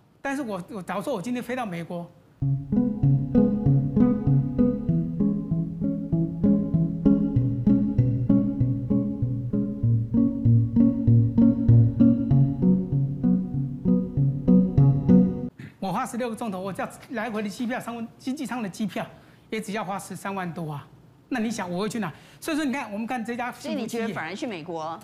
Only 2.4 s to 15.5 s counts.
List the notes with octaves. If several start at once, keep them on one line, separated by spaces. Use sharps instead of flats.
C#3
G#3 B3
C#3
G#3 B3
C#3
G#3 B3
C#3
G#3 B3
E3
G#3 C#4
E3
G#3 C#4
E3
G#3 C#4
E3
G#3 C#4
B2
G#3 C#4
B2
G#3 C#4
B2
G#3 C#4
B2
G#3 C#4
A#2
A#3 C#4
A#2
A#3 C#4
A#2
A#3 C#4
A#2
A#3 C#4
C#3
F#3 B3
C#3
F#3 B3
C#3
F#3 B3
C#3
F#3 B3
C#3
F#3 B3